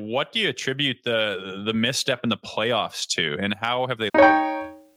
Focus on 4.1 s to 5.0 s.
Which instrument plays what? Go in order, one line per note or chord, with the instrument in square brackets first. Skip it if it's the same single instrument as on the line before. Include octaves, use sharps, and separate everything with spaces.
[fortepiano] D#4
C#5
G5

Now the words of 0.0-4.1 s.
What do you attribute the the misstep in the playoffs to, and how have they